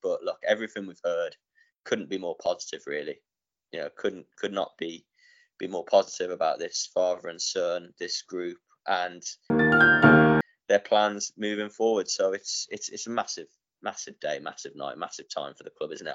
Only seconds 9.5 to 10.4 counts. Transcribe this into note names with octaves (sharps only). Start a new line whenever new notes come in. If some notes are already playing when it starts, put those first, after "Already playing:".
Already playing: D#2 D#3 A#3
A6
F6
G6
D#2 D#3 A#3 F6